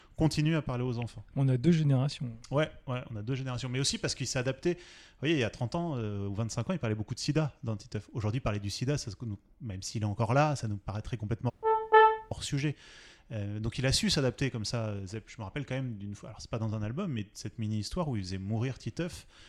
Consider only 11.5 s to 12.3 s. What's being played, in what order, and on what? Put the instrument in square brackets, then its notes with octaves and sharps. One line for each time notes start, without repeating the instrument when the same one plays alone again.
[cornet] A4
A4